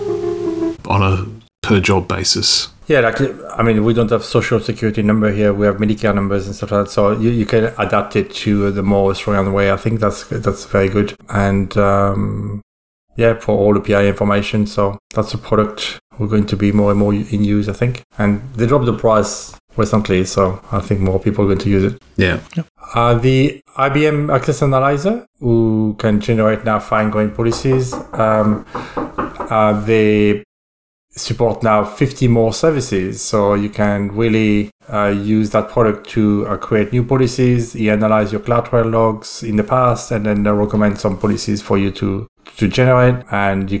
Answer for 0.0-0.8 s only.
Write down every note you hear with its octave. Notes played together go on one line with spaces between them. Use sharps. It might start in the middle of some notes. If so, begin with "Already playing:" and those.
Already playing: A2 F#3 G4 G#4
F4
F4
E4
E4